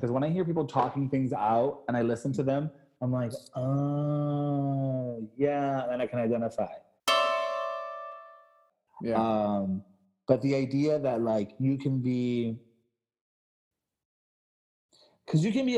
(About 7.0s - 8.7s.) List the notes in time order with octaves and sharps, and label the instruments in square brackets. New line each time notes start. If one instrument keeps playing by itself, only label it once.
[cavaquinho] C#5 D5 E5 C6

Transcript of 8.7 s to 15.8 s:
Yeah. Um, but the idea that like you can be, because you can be